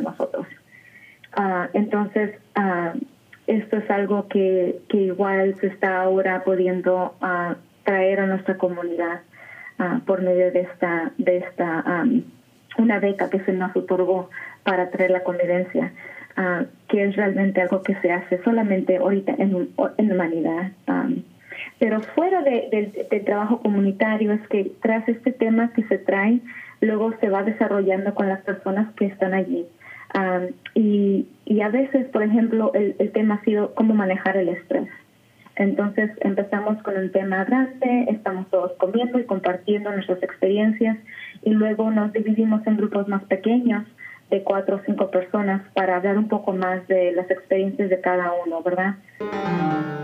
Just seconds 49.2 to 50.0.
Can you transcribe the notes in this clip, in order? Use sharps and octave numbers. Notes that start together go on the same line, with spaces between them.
G#3
G3
F3
D#3
D3